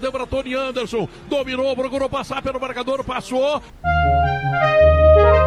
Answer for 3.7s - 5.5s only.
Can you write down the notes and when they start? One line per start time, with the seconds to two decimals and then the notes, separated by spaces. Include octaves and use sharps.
3.83 D#2 F5
4.03 C#3
4.22 C#3 G5
4.42 C#3
4.52 F5
4.60 C#3 D#5
4.80 D#2
5.00 D#2
5.15 G#4
5.19 D#2 A#4
5.30 C5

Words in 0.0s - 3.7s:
deu para Tony Anderson, dominou, procurou passar pelo marcador, passou,